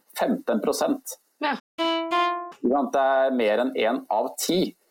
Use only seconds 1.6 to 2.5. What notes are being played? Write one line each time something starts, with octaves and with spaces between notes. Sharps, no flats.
E4
F4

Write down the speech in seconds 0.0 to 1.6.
15% ja.